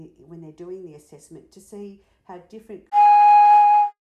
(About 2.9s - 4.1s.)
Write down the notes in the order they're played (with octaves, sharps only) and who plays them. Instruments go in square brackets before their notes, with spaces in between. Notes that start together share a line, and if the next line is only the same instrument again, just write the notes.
[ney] G#5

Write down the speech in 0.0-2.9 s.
the, when they're doing the assessment to see how different